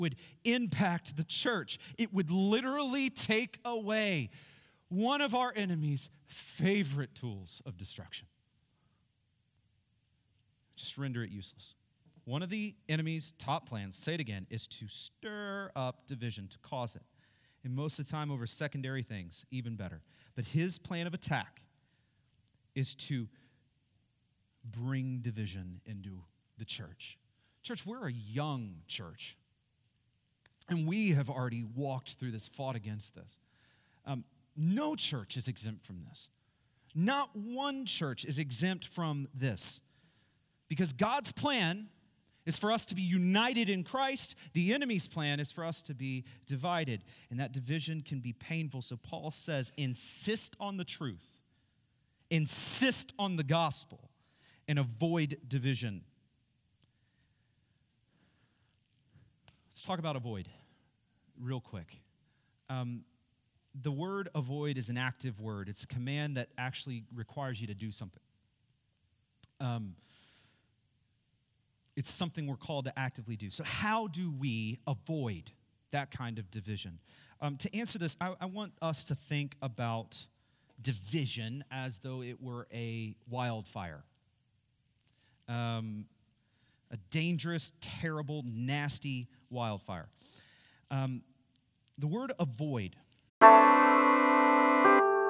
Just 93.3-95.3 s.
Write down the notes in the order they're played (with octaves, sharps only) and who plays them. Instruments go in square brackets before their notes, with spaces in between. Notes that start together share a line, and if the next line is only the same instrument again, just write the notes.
[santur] A3 C#5 A5 [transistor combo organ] C4 D4 B4
[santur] G4